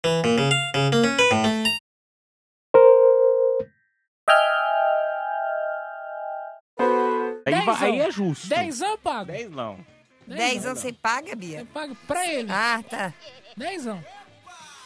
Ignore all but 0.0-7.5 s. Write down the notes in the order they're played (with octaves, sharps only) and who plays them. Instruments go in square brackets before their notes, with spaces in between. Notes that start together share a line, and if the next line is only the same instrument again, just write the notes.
[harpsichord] E3
A#2
C#3
F5
C#3
A#3
C#4
B4
A2
A3
A#5
[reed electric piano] A#4 C5
[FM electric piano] D#5 E5 G5 G#5 F6 G6
[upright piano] B3 C5 [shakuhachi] F#4 [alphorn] A4 [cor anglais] B4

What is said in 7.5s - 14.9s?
Aí, aí é justo. Dezão eu pago. 10 não. Dez anos você paga, Bia? Eu pago pra ele. Ah, tá. Dezão.